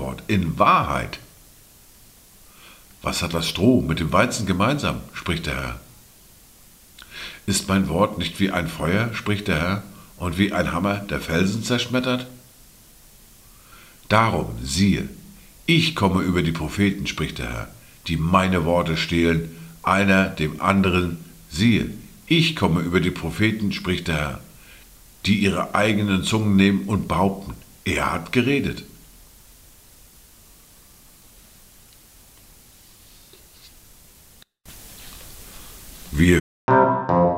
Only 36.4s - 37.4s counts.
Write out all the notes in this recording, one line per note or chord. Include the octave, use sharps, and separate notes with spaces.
C3 G3
F2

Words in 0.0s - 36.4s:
Wort in Wahrheit. Was hat das Stroh mit dem Weizen gemeinsam, spricht der Herr. Ist mein Wort nicht wie ein Feuer, spricht der Herr, und wie ein Hammer, der Felsen zerschmettert? Darum, siehe, ich komme über die Propheten, spricht der Herr, die meine Worte stehlen, einer dem anderen, siehe, ich komme über die Propheten, spricht der Herr, die ihre eigenen Zungen nehmen und behaupten, er hat geredet. Wir